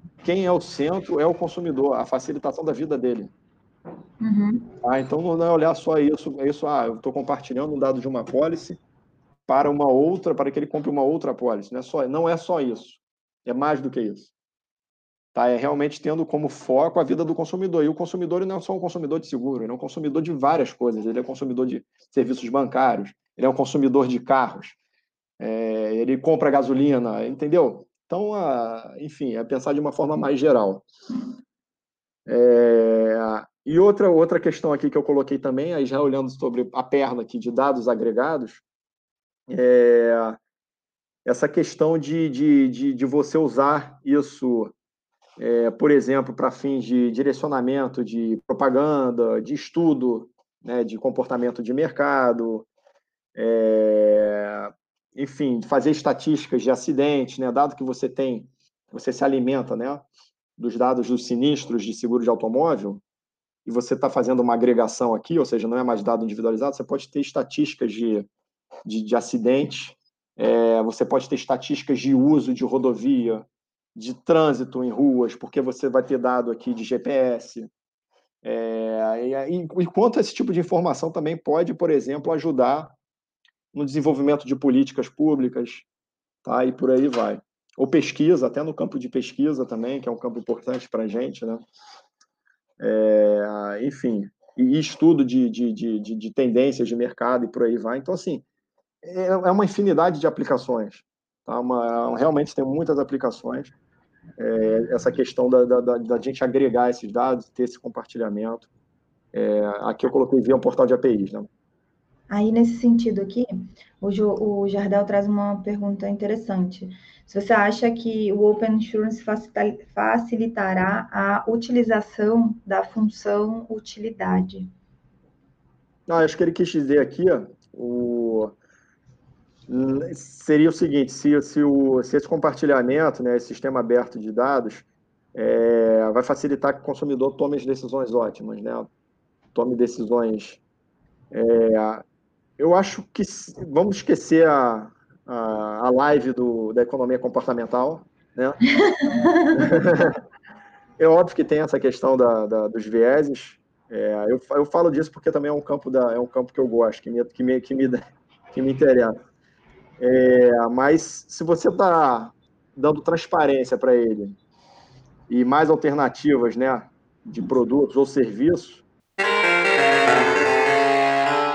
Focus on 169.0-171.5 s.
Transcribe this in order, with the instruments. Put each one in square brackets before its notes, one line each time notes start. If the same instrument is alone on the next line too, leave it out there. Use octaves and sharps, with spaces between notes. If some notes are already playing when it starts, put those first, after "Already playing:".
[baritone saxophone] G3
[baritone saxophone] G#3 [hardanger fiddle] A#4
[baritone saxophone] F3
[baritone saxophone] G3 [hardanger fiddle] A#4
[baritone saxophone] C#3
C#3
[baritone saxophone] B2 [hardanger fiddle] A4
[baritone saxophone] C3
F#2
G2
C3
C#3
[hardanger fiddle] G#4
[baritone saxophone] D3